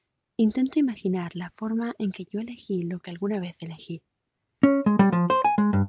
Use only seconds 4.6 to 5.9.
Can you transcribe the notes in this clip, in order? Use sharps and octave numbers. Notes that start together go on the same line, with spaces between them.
C#4
G#3
G3
F3
C5
G#5
G#3
G2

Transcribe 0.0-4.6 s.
Intento imaginar la forma en que yo elegí lo que alguna vez elegí.